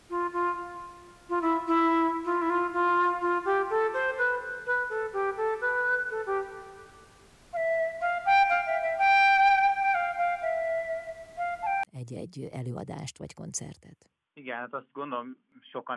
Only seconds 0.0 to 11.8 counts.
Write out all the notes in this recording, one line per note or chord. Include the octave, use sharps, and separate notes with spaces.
F4
F4
F4
E4
E4
F4
E4
F4
F4
F4
G4
A4
C5
B4
B4
A4
G4
A4
B4
A4
G4
F5
E5
F5
G5
F5
E5
E5
G5
G5
F5
F5
E5
F5
A5
G5